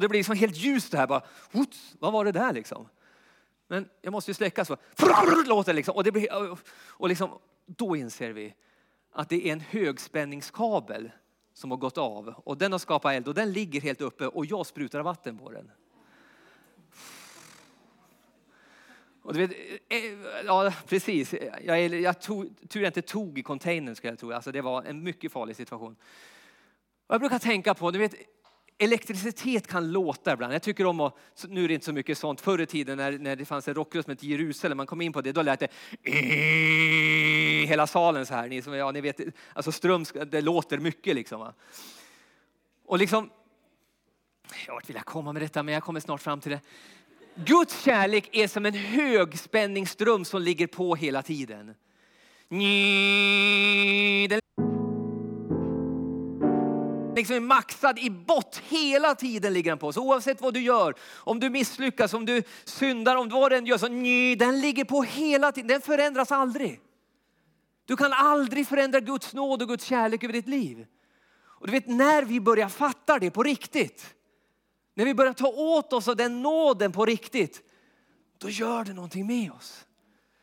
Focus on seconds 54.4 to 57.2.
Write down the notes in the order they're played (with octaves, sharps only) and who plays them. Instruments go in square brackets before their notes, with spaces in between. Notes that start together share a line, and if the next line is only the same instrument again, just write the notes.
[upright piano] A2 E3 G#3 B3
F2 C3 E3 A3 C4
D3 G3 A#3 D4 F#4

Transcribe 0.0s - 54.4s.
det blir som helt ljust det här. Bara, vad var det där liksom? Men jag måste ju släcka så, frrrt, låter det liksom. Och, det blir, och liksom, då inser vi att det är en högspänningskabel som har gått av och den har skapat eld och den ligger helt uppe och jag sprutar vatten på den. Och du vet, eh, eh, ja, precis. Jag, jag tog, tur jag inte tog i containern ska jag tro. Alltså det var en mycket farlig situation. Och jag brukar tänka på, du vet, elektricitet kan låta ibland. Jag tycker om att, nu är det inte så mycket sånt, förr i tiden när, när det fanns en rockgrupp som hette Jerusalem, man kom in på det, då lät det hela salen så här. Ni, som, ja, ni vet, alltså ström, det låter mycket liksom. Va? Och liksom, vart vill jag komma med detta, men jag kommer snart fram till det. Guds kärlek är som en högspänningsström som ligger på hela tiden. Den